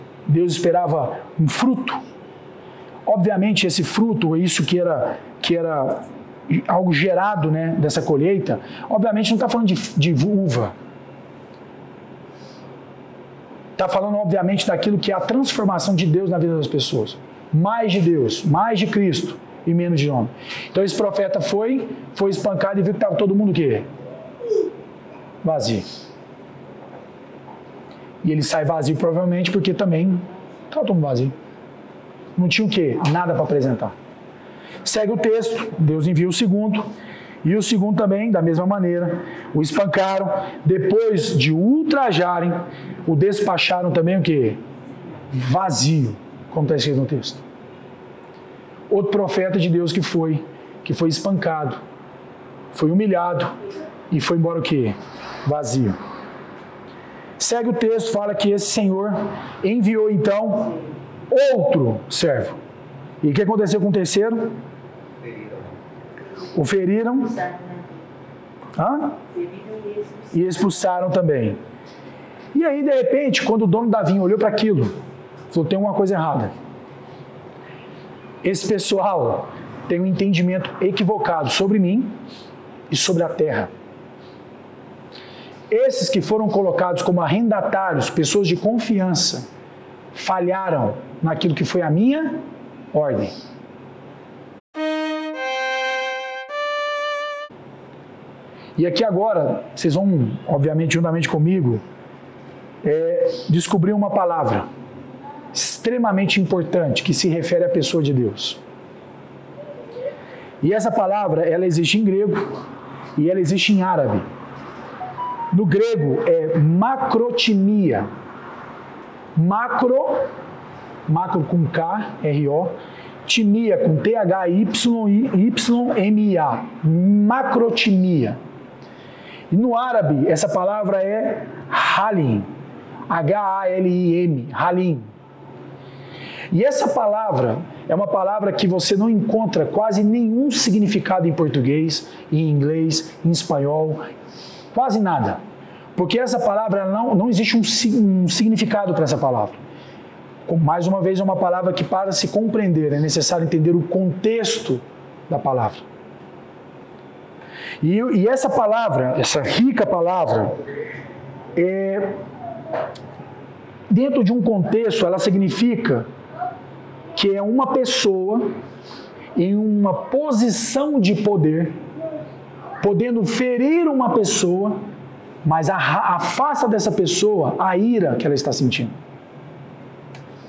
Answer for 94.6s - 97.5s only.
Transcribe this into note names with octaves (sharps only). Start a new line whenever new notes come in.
D#4 D#5
C5 G5
D5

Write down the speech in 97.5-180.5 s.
E aqui agora, vocês vão, obviamente, juntamente comigo, é, descobrir uma palavra extremamente importante que se refere à pessoa de Deus. E essa palavra, ela existe em grego e ela existe em árabe. No grego é macrotimia. Macro, macro com K, R-O, timia com T-H-Y-Y-M-A. Macrotimia. E no árabe, essa palavra é halim. H-A-L-I-M. Halim. E essa palavra é uma palavra que você não encontra quase nenhum significado em português, em inglês, em espanhol, quase nada. Porque essa palavra não, não existe um, um significado para essa palavra. Mais uma vez, é uma palavra que, para se compreender, é necessário entender o contexto da palavra. E, e essa palavra, essa rica palavra, é, dentro de um contexto, ela significa que é uma pessoa em uma posição de poder, podendo ferir uma pessoa, mas afasta dessa pessoa a ira que ela está sentindo.